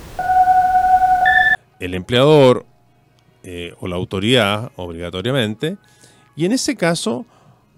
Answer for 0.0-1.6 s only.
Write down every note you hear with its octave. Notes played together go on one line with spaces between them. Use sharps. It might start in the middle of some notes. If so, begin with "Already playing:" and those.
F#5
A6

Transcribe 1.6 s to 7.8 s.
el empleador eh, o la autoridad obligatoriamente. Y en ese caso,